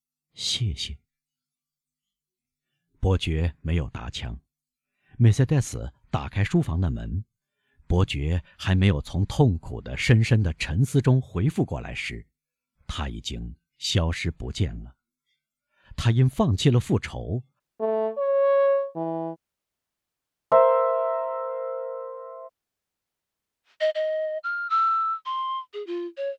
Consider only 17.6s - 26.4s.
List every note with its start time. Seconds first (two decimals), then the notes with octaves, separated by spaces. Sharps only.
17.80 A3
18.18 C#5
18.96 E3
20.52 A#4 C5 E5
23.81 D#5
23.95 D#5
24.44 F6
24.70 E6
25.26 C6
25.73 G#4
25.87 F4
26.17 C#5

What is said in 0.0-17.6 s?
谢谢。伯爵没有搭腔，梅赛德斯打开书房的门。伯爵还没有从痛苦的、深深的沉思中回复过来时，他已经消失不见了。他因放弃了复仇